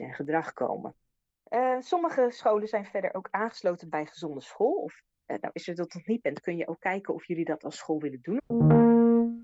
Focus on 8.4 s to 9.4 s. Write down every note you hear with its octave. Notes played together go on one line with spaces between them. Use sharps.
A#3
D#3
A#3